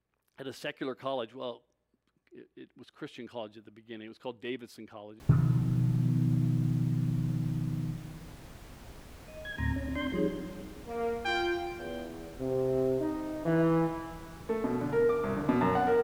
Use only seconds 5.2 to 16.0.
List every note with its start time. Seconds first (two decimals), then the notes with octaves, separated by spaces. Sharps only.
5.29 B2 D#3 F3 F#3
9.28 D#5
9.45 G#6
9.58 D2 A2 C4 A#5
9.76 C#4
9.95 D4 C6 G6
10.12 F3 G3 D#4 G#4 C#5
10.87 A#3
11.25 F4 G5
11.78 E2
12.39 C3
13.01 D#4
13.46 E3
14.49 A3
14.64 B2
14.81 D3
14.93 A#4
15.09 D6
15.24 C2
15.36 D3
15.49 B2
15.61 F#2
15.75 F#5
15.87 A#4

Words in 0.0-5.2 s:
at a secular college. Well, it, it, was Christian college at the beginning. It was called Davidson College.